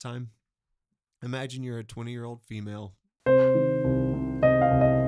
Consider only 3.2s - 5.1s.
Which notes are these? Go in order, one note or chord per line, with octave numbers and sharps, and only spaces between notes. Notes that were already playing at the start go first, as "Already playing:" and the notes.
C3 C5
D#3
C2
C3
C3 D#5
F5
C2
D#5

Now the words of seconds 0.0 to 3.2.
time. Imagine you're a 20 year old female